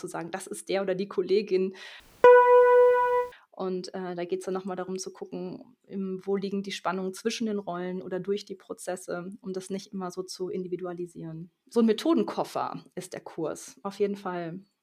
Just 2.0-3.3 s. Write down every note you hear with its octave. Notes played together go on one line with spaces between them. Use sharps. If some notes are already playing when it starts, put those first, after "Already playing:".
B4